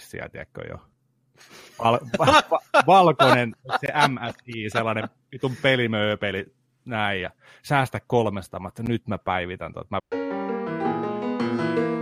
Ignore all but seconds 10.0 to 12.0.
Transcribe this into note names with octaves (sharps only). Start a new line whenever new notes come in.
C#4 A#4
G3
A#3
E3
G4
A#2 G#4
G#3
B3
A#2
E3
A#3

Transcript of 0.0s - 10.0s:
siellä, tiedätkö jo. Val- va- va- valkoinen se MSI, sellainen vitun pelimööpeli, näin, ja säästä kolmesta, mutta nyt mä päivitän, että mä